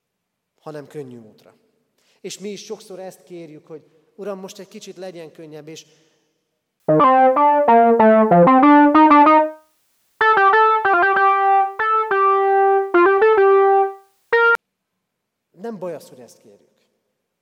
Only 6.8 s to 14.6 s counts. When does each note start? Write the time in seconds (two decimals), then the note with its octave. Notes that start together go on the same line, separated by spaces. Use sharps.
6.88 D#3
7.00 D4
7.04 C4
7.36 D4
7.68 A#3
7.99 A3
8.31 F3
8.47 C4
8.63 D4
8.94 D#4
9.10 D4
9.26 D#4
10.21 A4
10.37 G4
10.53 A4
10.85 G4
10.93 F4
11.02 G4
11.16 G4
11.79 A4
12.11 G4
12.94 F4
13.06 G4
13.21 A4
13.37 G4
14.32 A#4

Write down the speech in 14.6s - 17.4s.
nem baj az, hogy ezt kérjük.